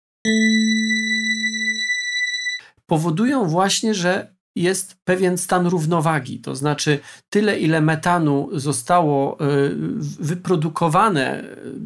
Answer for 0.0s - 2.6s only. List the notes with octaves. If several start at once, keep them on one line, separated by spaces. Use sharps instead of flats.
A3 B6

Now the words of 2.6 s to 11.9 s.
powodują właśnie, że jest pewien stan równowagi, to znaczy tyle, ile metanu zostało e, wyprodukowane